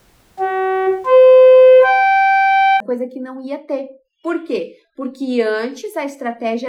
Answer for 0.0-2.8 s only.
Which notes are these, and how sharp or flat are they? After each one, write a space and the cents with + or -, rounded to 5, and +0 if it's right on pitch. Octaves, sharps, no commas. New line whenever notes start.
F#4 +40
C5 -30
G5 -15